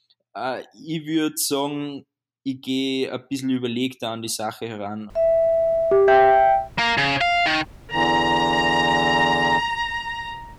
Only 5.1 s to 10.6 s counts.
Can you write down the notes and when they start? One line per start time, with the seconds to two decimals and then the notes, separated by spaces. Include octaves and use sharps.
5.15 E5
5.91 G4
6.08 E5 G5 G6
6.78 A#3
6.97 C#3
7.21 F5
7.46 D#3
7.92 E2 D3 E3 A#5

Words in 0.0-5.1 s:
äh, ich würde sagen, ich gehe ein bisschen überlegter an die Sache heran.